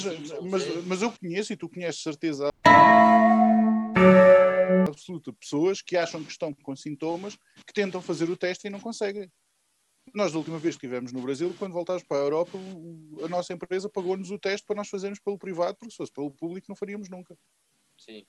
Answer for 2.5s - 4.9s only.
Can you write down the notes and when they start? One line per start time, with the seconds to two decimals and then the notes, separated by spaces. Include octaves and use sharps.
2.66 A3 E4 F5 A#5
3.96 F#3 A4 C#5 D5 E5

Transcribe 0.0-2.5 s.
mas, mas eu conheço, e tu conheces certeza